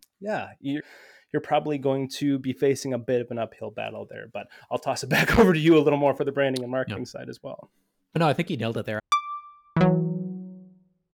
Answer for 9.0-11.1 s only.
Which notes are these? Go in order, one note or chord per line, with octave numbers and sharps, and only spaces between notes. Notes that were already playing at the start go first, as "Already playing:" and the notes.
D6
E3 F#3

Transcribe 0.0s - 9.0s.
yeah you're you're probably going to be facing a bit of an uphill battle there but i'll toss it back over to you a little more for the branding and marketing side as well no, I think you nailed it there.